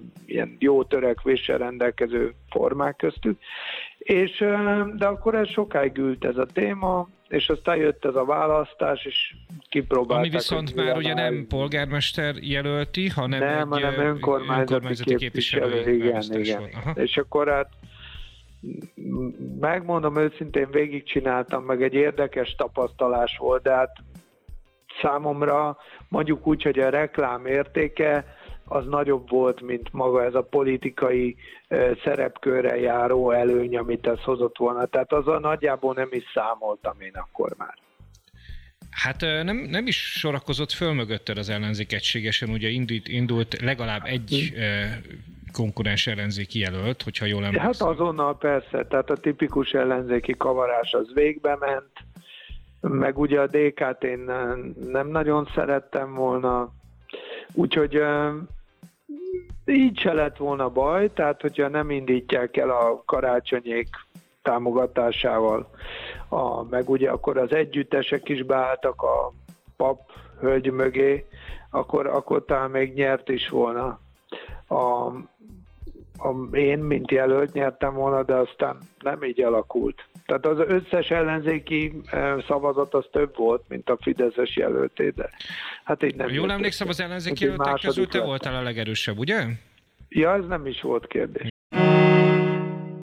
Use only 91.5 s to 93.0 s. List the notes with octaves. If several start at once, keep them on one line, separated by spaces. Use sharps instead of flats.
D#3 F#3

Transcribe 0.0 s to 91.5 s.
ilyen jó törekvéssel rendelkező formák köztük, és de akkor ez sokáig ült ez a téma, és aztán jött ez a választás, és kipróbálták. Ami viszont már ugye nem polgármester jelölti, hanem nem, egy hanem önkormányzati, önkormányzati képviselő. képviselő igen, igen. És akkor hát megmondom őszintén, végigcsináltam, meg egy érdekes tapasztalás volt, de hát számomra mondjuk úgy, hogy a reklám értéke az nagyobb volt, mint maga ez a politikai szerepkörre járó előny, amit ez hozott volna. Tehát a nagyjából nem is számoltam én akkor már. Hát nem, nem is sorakozott föl mögötted az ellenzék egységesen, ugye indult, indult legalább egy konkurens ellenzéki jelölt, hogyha jól emlékszem. Hát azonnal persze, tehát a tipikus ellenzéki kavarás az végbe ment, meg ugye a DK-t én nem nagyon szerettem volna, úgyhogy így se lett volna baj, tehát hogyha nem indítják el a karácsonyék támogatásával, a, meg ugye akkor az együttesek is beálltak a pap hölgy mögé, akkor, akkor talán még nyert is volna. A, én, mint jelölt nyertem volna, de aztán nem így alakult. Tehát az összes ellenzéki szavazat az több volt, mint a Fideszes jelölté, de hát így nem. Jól emlékszem, az ellenzéki jelöltek közül te voltál a legerősebb, ugye? Ja, ez nem is volt kérdés.